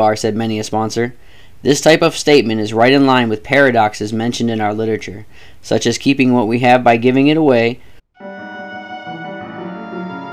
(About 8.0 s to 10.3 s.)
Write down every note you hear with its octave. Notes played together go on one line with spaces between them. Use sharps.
G3 F#5
G#2
G3
G#2
G#2
E3
G3
A1
F#3 F5
A3
F#3
C#3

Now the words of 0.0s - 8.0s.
are, said many a sponsor. This type of statement is right in line with paradoxes mentioned in our literature, such as keeping what we have by giving it away,